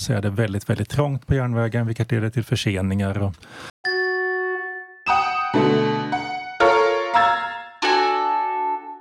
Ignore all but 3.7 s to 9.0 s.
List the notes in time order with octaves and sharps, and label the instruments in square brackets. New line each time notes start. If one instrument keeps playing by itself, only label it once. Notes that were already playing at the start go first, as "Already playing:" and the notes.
[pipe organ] F#4 [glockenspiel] A6
[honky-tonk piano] F#5 G5 D#6 E7
B2 D3 A3
F#5
F4 A4 A#4 C#5 F6
F5 A#5 E6 G#6 A6
[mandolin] D4 F#4 A4 G#5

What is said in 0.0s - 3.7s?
säga. Det är väldigt, väldigt trångt på järnvägen vilket leder till förseningar och